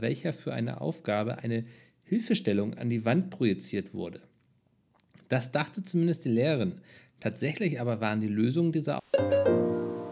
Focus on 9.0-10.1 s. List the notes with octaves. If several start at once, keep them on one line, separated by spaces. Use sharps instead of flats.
C#5
G2 C5
C#5
F3 A#3 D#4 A#4 C5